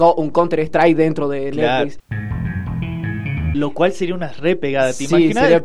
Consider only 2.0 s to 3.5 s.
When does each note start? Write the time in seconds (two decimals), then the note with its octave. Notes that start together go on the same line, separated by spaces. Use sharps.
2.11 G#2
2.30 E1
2.44 F#2
2.66 E1
2.82 E3
3.03 G#2
3.25 C#3
3.37 D#2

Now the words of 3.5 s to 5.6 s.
Lo cual sería una re pegada, ¿te